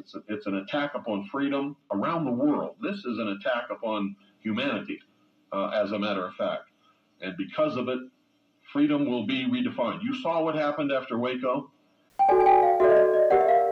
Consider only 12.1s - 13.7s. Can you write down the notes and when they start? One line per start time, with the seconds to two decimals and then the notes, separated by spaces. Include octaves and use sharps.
12.19 G5
12.29 F#4 A4 D5 G#5
12.41 G#5
12.46 G5
12.63 F5
12.80 F#4 A4 D5 E5
12.90 D#5
12.97 D5
13.14 D#5
13.30 G4 A#4 D5 F#5
13.41 E5
13.48 F5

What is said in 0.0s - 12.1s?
It's a, it's an attack upon freedom around the world. This is an attack upon humanity, uh, as a matter of fact. And because of it, freedom will be redefined. You saw what happened after Waco.